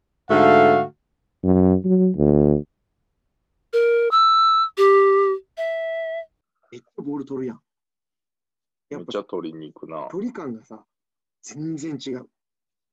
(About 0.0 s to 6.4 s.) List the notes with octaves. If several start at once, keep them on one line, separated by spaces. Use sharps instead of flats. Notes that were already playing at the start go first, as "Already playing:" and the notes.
G#2 D3 A3 F#4 F5
F#2
F#3
D2
A#4
E6
G4
E5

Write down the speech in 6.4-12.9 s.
めっちゃボール取るやん。やっぱめっちゃ取りに行くな。距離感がさ、全然違う。